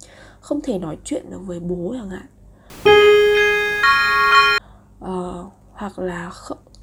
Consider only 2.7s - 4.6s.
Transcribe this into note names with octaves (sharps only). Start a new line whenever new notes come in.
G#4 G#6 C7 D#7 G7
G#6 C7 D#7 G7
C#6 F6 A#6
C#6 F6 A#6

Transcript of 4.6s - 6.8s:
Uh, hoặc là không,